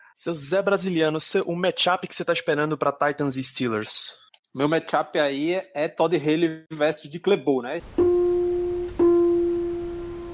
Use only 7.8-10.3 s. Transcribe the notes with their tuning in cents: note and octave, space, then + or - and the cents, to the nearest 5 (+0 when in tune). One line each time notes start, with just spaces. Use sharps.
F4 +20
F4 -20